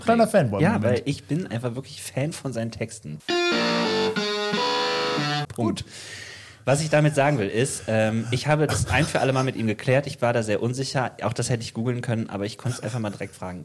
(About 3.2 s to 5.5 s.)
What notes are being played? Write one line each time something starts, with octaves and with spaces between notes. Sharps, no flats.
F4
A#3 D4
G2 A4
G#3
G#3 B4
D3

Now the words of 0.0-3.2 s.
kleiner Fanboy Ja, weil ich bin einfach wirklich Fan von seinen Texten.